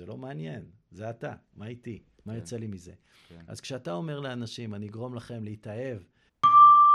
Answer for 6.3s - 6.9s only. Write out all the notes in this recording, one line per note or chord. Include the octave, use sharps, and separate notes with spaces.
D6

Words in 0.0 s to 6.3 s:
זה לא מעניין, זה אתה, מה איתי? מה כן. יוצא לי מזה? כן. אז כשאתה אומר לאנשים, אני אגרום לכם להתאהב